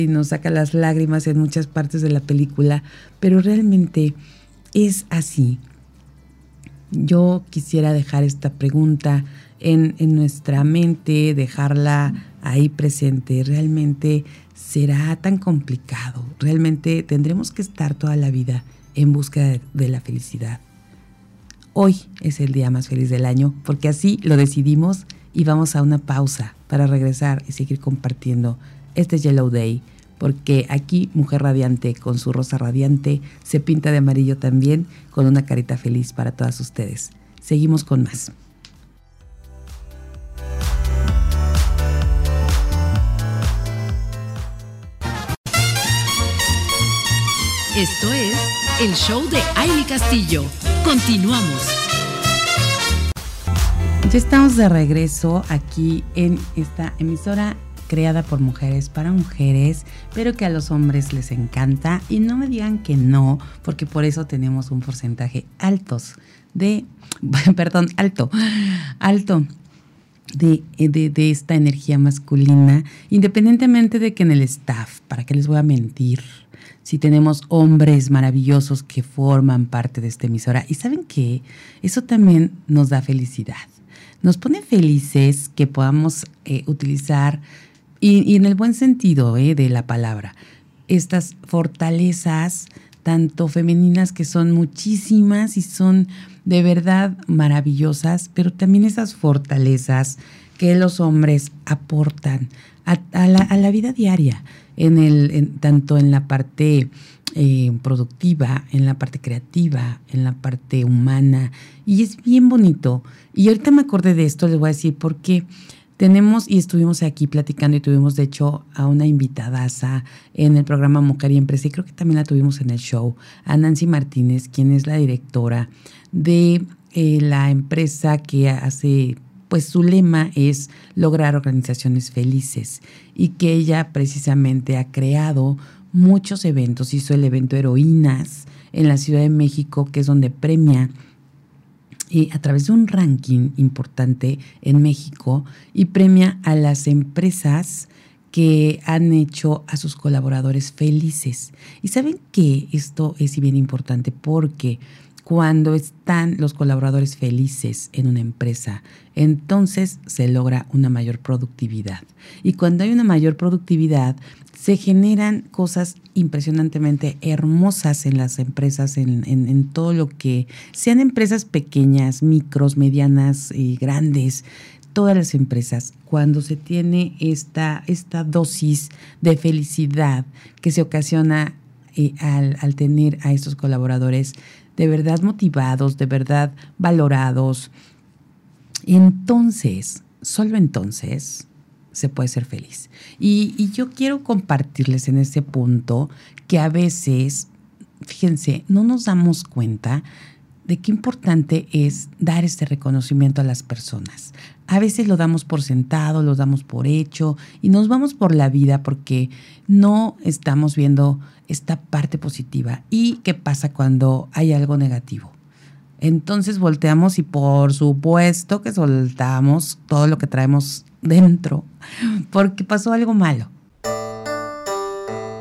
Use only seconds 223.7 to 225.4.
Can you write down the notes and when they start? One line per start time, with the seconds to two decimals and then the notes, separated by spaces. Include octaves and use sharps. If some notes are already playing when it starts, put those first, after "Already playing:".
223.84 A2 D5
224.26 D4
224.66 G3 D5
225.08 A2